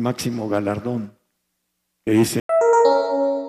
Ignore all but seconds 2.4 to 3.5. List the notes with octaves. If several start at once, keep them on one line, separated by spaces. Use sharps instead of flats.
E5
A#4
A#4
C#4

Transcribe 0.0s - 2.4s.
máximo galardón que dice